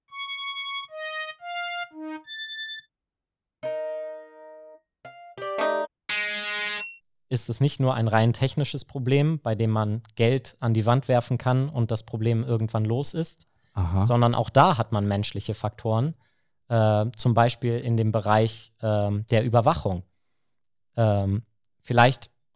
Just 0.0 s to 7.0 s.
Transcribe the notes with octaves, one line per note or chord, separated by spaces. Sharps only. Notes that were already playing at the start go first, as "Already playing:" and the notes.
C#6
D#5
F5
D#4
A6
D#4 A#4
F5
G4 D5
A3 D#4
G#3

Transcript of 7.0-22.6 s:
ist es nicht nur ein rein technisches Problem, bei dem man Geld an die Wand werfen kann und das Problem irgendwann los ist, Aha. sondern auch da hat man menschliche Faktoren, äh, zum Beispiel in dem Bereich äh, der Überwachung. Ähm, vielleicht